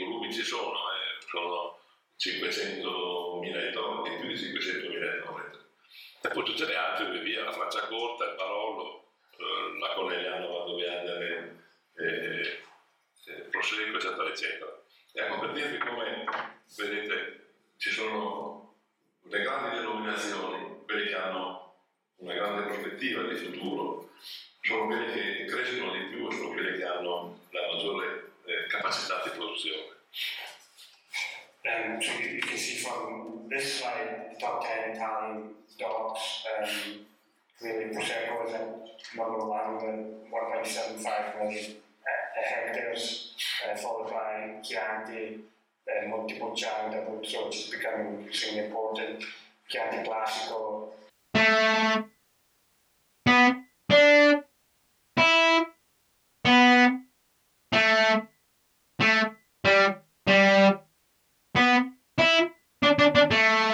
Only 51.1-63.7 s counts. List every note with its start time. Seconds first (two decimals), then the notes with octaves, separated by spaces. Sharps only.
51.35 A3
53.27 B3
53.90 D4
55.18 E4
56.45 B3
57.73 A3
59.00 A3
59.65 G3
60.28 G3
61.56 B3
62.19 E4
62.83 D4
62.99 D4
63.15 D4
63.31 A3